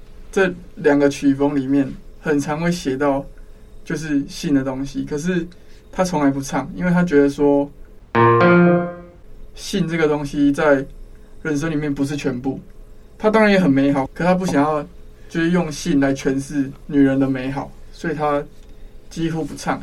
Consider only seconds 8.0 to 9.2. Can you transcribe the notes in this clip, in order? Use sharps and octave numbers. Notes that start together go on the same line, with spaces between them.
A#2
F3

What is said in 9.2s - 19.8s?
性这个东西在人生里面不是全部。他当然也很美好，可他不想要就是用性来诠释女人的美好，所以他几乎不唱。